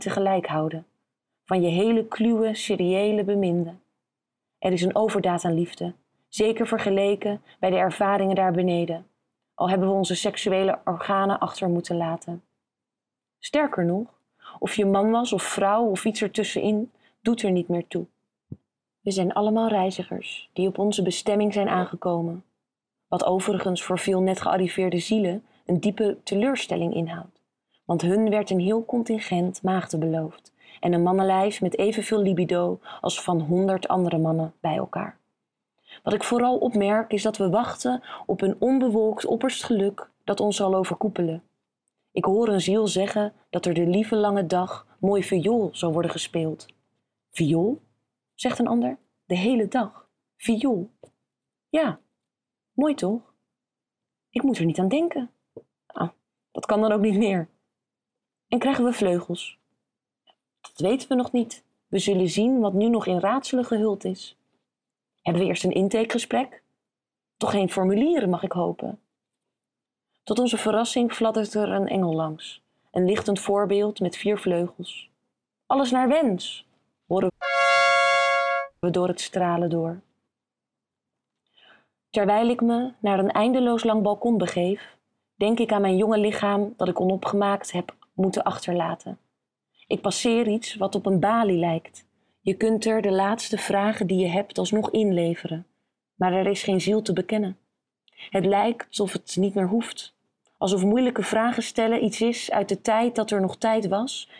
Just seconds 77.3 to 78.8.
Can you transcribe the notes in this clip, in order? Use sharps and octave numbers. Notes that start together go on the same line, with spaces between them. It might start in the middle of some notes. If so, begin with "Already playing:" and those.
C#5 F5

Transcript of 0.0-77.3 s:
tegelijk houden van je hele kluwe, seriële beminde. Er is een overdaad aan liefde, zeker vergeleken bij de ervaringen daar beneden, al hebben we onze seksuele organen achter moeten laten. Sterker nog, of je man was of vrouw of iets ertussenin, doet er niet meer toe. We zijn allemaal reizigers die op onze bestemming zijn aangekomen, wat overigens voor veel net gearriveerde zielen een diepe teleurstelling inhoudt, want hun werd een heel contingent maagden beloofd en een mannenlijf met evenveel libido als van honderd andere mannen bij elkaar. Wat ik vooral opmerk is dat we wachten op een onbewolkt opperst geluk dat ons zal overkoepelen. Ik hoor een ziel zeggen dat er de lieve lange dag mooi viool zal worden gespeeld. Viool? Zegt een ander. De hele dag. Viool. Ja, mooi toch? Ik moet er niet aan denken. Ah, dat kan dan ook niet meer. En krijgen we vleugels? Dat weten we nog niet. We zullen zien wat nu nog in raadselen gehuld is. Hebben we eerst een intakegesprek? Toch geen formulieren, mag ik hopen. Tot onze verrassing fladdert er een engel langs, een lichtend voorbeeld met vier vleugels. Alles naar wens, horen